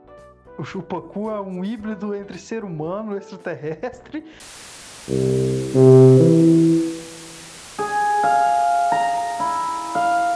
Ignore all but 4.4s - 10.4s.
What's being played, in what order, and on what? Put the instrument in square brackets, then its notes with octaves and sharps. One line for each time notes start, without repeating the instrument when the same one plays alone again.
[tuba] C2
C3
E3
[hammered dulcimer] G#4
F5
A#5
E4
F5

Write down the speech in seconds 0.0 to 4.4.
O chupacu é um híbrido entre ser humano, extraterrestre